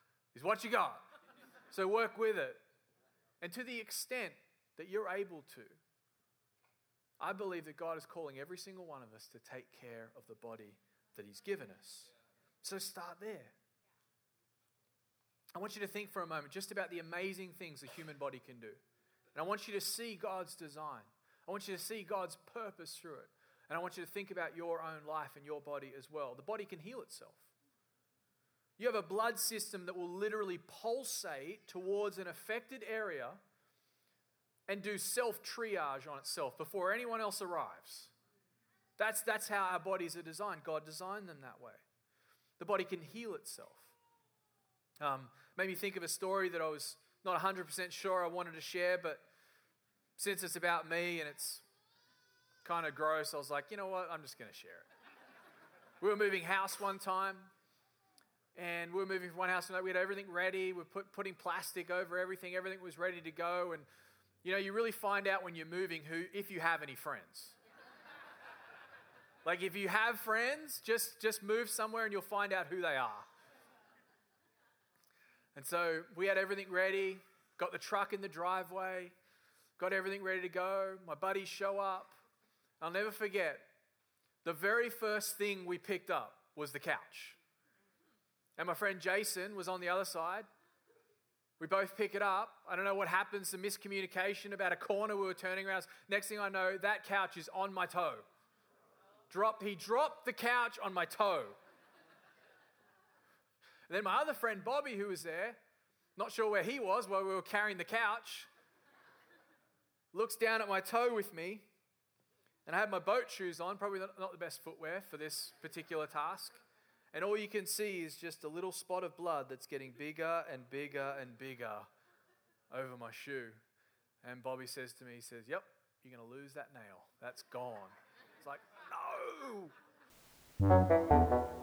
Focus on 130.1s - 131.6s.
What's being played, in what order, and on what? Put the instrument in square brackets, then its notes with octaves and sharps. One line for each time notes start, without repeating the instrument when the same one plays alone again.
[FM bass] G2
[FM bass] F#2 [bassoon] F#3
[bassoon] E3
[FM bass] E2 [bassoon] D3
[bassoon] B2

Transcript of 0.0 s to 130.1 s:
is what you got. So work with it. And to the extent that you're able to, I believe that God is calling every single one of us to take care of the body that He's given us. So start there. I want you to think for a moment just about the amazing things the human body can do. And I want you to see God's design. I want you to see God's purpose through it. And I want you to think about your own life and your body as well. The body can heal itself. You have a blood system that will literally pulsate towards an affected area and do self triage on itself before anyone else arrives. That's, that's how our bodies are designed. God designed them that way. The body can heal itself. Um, made me think of a story that I was not 100% sure I wanted to share, but since it's about me and it's kind of gross, I was like, you know what? I'm just going to share it. we were moving house one time, and we were moving from one house to another. We had everything ready. We are put, putting plastic over everything. Everything was ready to go. And you know, you really find out when you're moving who, if you have any friends. Like if you have friends, just just move somewhere and you'll find out who they are. And so we had everything ready, got the truck in the driveway, got everything ready to go. My buddies show up. I'll never forget, the very first thing we picked up was the couch. And my friend Jason was on the other side. We both pick it up. I don't know what happens, some miscommunication about a corner we were turning around. Next thing I know, that couch is on my toe. Drop, he dropped the couch on my toe. Then my other friend Bobby, who was there, not sure where he was while we were carrying the couch, looks down at my toe with me. And I had my boat shoes on, probably not, not the best footwear for this particular task. And all you can see is just a little spot of blood that's getting bigger and bigger and bigger over my shoe. And Bobby says to me, he says, Yep, you're going to lose that nail. That's gone. It's like, no.